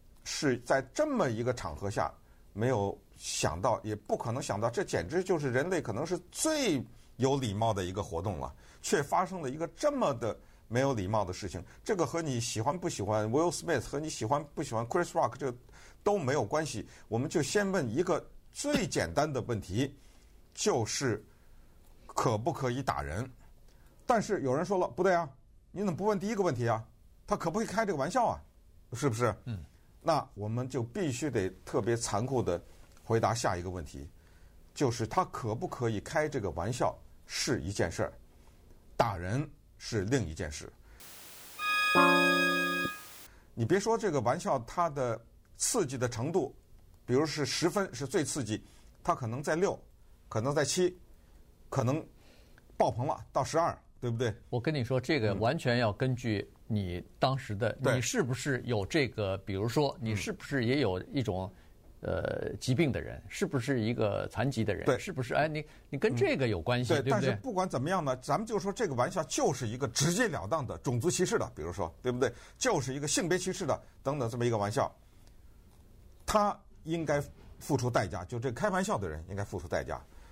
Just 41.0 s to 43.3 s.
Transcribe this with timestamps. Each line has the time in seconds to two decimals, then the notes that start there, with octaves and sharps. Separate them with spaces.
41.61 D#6 G#6
41.95 F3 C#4 D5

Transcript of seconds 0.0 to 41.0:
是在这么一个场合下没有想到，也不可能想到，这简直就是人类可能是最有礼貌的一个活动了，却发生了一个这么的没有礼貌的事情。这个和你喜欢不喜欢 Will Smith 和你喜欢不喜欢 Chris Rock 这个 都没有关系。我们就先问一个。最简单的问题就是可不可以打人？但是有人说了，不对啊，你怎么不问第一个问题啊？他可不可以开这个玩笑啊？是不是？嗯。那我们就必须得特别残酷的回答下一个问题，就是他可不可以开这个玩笑？是一件事儿，打人是另一件事。